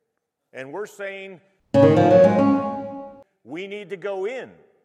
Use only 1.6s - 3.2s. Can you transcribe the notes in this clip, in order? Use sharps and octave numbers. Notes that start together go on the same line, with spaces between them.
C#3
D#3
F3
F#3
G#3
C#4